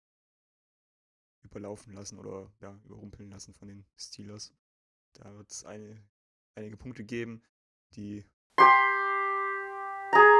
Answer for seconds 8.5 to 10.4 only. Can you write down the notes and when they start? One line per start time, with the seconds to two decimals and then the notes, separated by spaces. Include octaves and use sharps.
8.58 G4 C6
10.13 G#4 A#5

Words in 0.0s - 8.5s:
überlaufen lassen oder ja, überrumpeln lassen von den Steelers. Da wird es eine, einige Punkte geben. Die